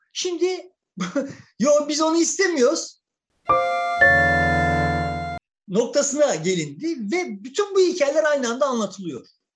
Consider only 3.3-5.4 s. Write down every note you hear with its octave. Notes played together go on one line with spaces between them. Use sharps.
C5 F5 D6
E2 D3 C#5 A6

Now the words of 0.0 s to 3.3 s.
Şimdi Yo biz onu istemiyoruz